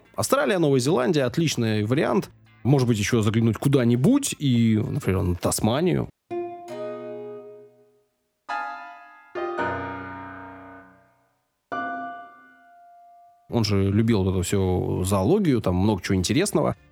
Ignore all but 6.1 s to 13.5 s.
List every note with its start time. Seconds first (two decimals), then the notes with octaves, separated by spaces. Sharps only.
6.31 F4
6.68 B2 D#4 G#4
8.49 F5 G#5 A5 B5 D#6
9.35 F4 G4 D#5
9.58 B1 F#2 A#4 D5 D#5 F#6
11.72 F5 D6 F#6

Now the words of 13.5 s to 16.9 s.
Он же любил вот эту всю зоологию, там много чего интересного.